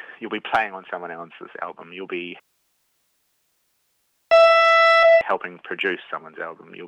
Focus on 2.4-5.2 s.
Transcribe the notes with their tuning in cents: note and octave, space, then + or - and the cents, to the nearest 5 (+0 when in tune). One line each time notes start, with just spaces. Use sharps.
E5 +10